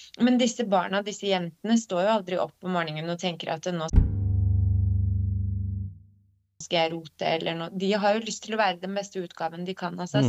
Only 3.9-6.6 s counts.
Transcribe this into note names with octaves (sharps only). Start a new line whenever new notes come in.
D2 G2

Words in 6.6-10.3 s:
skal jeg rote, eller noe. De har jo lyst til å være den beste utgaven de kan av seg Mm,